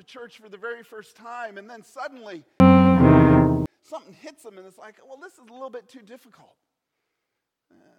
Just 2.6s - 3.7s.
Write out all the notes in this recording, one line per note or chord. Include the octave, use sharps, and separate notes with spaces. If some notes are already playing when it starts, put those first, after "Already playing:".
Already playing: F#2 F#3 C4
E2 C3 D#3